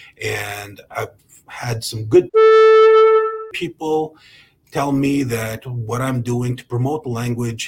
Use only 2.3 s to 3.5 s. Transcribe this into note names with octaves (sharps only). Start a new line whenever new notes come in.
A4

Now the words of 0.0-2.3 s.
And I've had some good